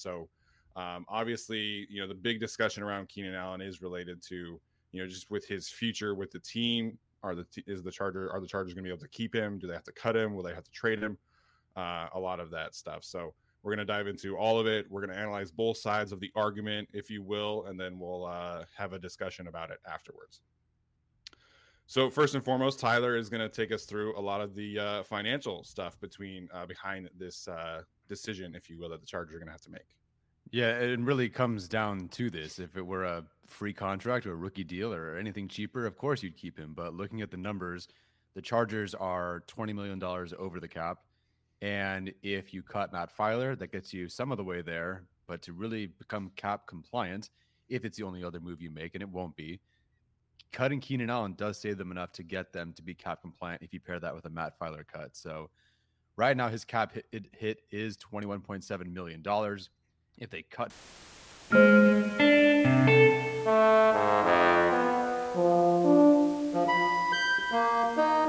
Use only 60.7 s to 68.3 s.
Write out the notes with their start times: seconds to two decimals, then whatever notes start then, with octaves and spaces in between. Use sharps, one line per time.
61.52 G#3 C5 F6
62.20 D4
62.65 C3
62.87 A4
63.46 A3
63.93 G#2
64.23 F2
64.71 B3
65.36 F3
65.84 D4
66.54 F3
66.68 B5
67.12 G6
67.52 A#3
67.97 D#4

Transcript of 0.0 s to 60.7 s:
So, um, obviously, you know, the big discussion around Keenan Allen is related to, you know, just with his future with the team. Are the is the Charger are the Chargers going to be able to keep him? Do they have to cut him? Will they have to trade him? uh, a lot of that stuff. So we're going to dive into all of it. We're going to analyze both sides of the argument, if you will, and then we'll uh, have a discussion about it afterwards. So first and foremost, Tyler is going to take us through a lot of the uh, financial stuff between uh, behind this uh, decision, if you will, that the Chargers are going to have to make. Yeah, it really comes down to this. If it were a free contract or a rookie deal or anything cheaper, of course you'd keep him. But looking at the numbers, the Chargers are $20 million over the cap. And if you cut Matt Feiler, that gets you some of the way there. But to really become cap compliant, if it's the only other move you make, and it won't be, cutting Keenan Allen does save them enough to get them to be cap compliant if you pair that with a Matt Feiler cut. So right now his cap hit, hit is $21.7 million. If they cut